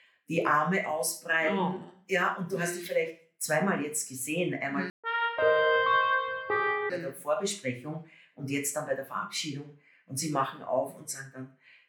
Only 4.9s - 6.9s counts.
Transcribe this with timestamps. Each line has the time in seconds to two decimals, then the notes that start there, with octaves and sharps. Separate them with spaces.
5.05 A#4
5.38 A#4 C5 D#5
5.86 C#6
6.50 G4 G#4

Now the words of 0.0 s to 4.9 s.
die Arme ausbreiten. Oh. Ja, und du hast dich vielleicht zweimal jetzt gesehen, einmal mhm.